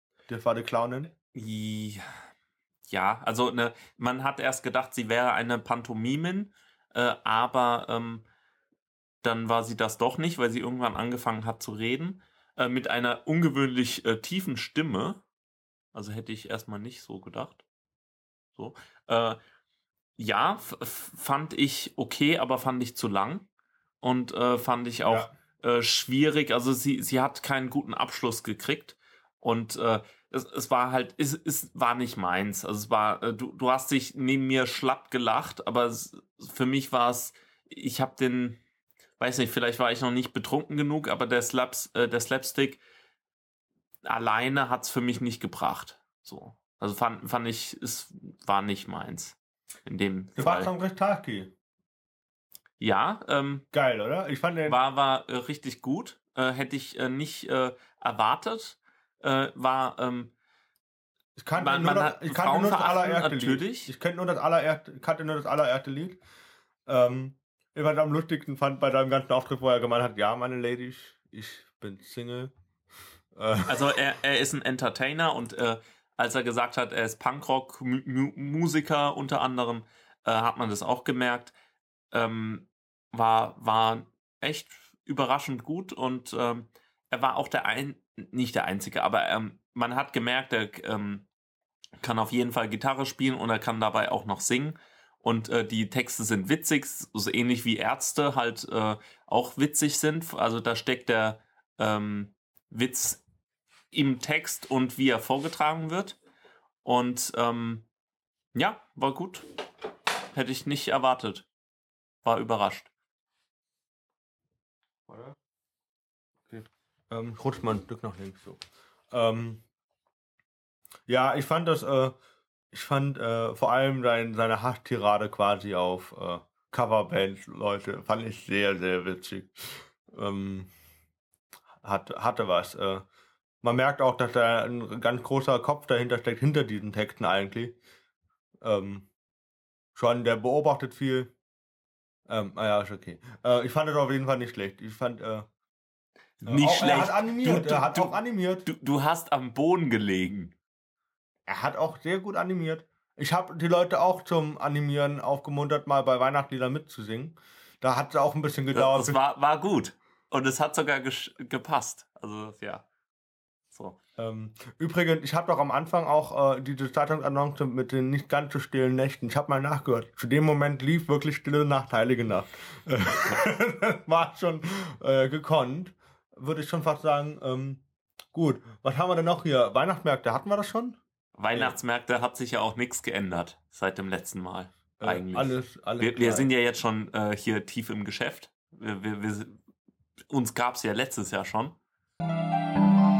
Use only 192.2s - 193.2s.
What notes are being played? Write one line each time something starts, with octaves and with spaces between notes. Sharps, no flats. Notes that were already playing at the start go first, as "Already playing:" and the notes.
Already playing: E3 G3 D4 F5
E5
G5
E3 G3 D4 A5
C6